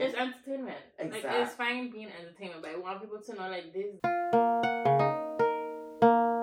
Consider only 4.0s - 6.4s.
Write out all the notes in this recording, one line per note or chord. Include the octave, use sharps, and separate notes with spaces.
F4
A#3
F#5
C#3
D#4
A#4
A#3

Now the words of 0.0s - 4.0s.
it's entertainment like it's fine being entertainment but i want people to know like this